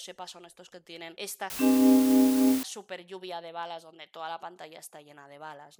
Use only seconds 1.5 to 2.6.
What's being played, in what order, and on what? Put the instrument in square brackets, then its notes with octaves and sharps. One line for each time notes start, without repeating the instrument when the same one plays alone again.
[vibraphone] C4 D4 G4 B4 D#5 G#5